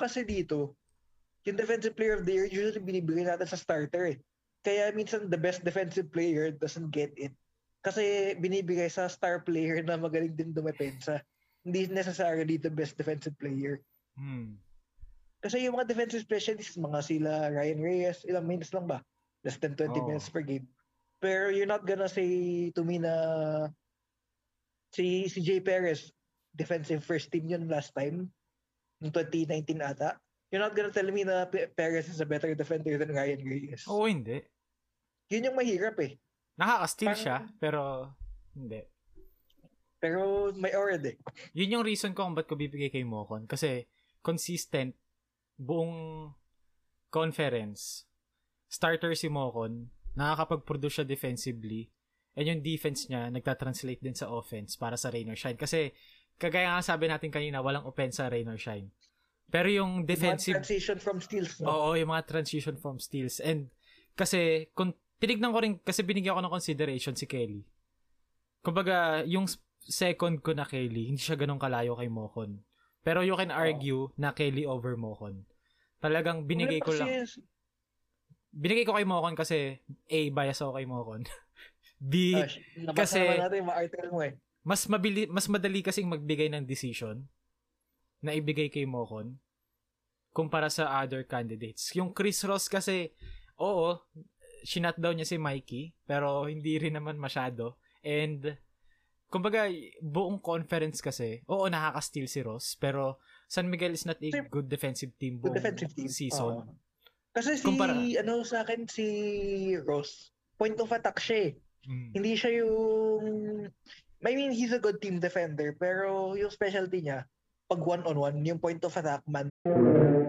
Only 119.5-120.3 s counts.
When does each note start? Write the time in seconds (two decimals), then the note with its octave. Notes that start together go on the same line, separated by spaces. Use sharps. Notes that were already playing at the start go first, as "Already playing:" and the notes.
119.65 F3
119.75 B2
119.85 D#3
119.95 D3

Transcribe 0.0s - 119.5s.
kasi dito, yung defensive player of the year usually binibigay natin sa starter eh. Kaya minsan the best defensive player doesn't get it. Kasi binibigay sa star player na magaling din dumepensa. Hindi necessarily the best defensive player. Hmm. Kasi yung mga defensive specialists, mga sila Ryan Reyes, ilang minutes lang ba? Less than 20 Oo. minutes per game. Pero you're not gonna say to me na si, si Jay Perez, defensive first team yun last time, ng 2019 ata. You're not gonna tell me na Pe- Perez is a better defender than Ryan Reyes. Oo, hindi. Yun yung mahirap eh. Nakaka-steal siya, pero hindi. Pero may aura eh. Yun yung reason ko kung ba't ko bibigay kay Mocon. Kasi consistent, buong conference, starter si Mocon, nakakapag-produce siya defensively, and yung defense niya, nagtatranslate din sa offense para sa rain or shine. Kasi, kagaya nga sabi natin kanina, walang offense sa rain or shine. Pero yung defensive transition from steals. No? Oo, yung mga transition from steals. And kasi, kung tinignan ko rin, kasi binigyan ko ng consideration si Kelly. Kumbaga, yung second ko na Kelly, hindi siya ganun kalayo kay Mocon. Pero you can argue na Kelly over Mocon. Talagang binigay ko lang. Binigay ko kay Mocon kasi A, bias ako kay Mocon. B, ah, nabasa kasi- natin mo eh. mas mabili mas madali kasing magbigay ng decision na ibigay kay Mocon kumpara sa other candidates. Yung Chris Ross kasi, oo, shinut down niya si Mikey, pero hindi rin naman masyado. And, kumbaga, buong conference kasi, oo, nakaka-steal si Ross, pero San Miguel is not a good defensive team Good buong defensive team. season. Oo. kasi si, Kumpara- ano sa akin, si Ross, point of attack siya eh. Mm. Hindi siya yung, I mean, he's a good team defender, pero yung specialty niya, pag one-on-one, yung point of attack, man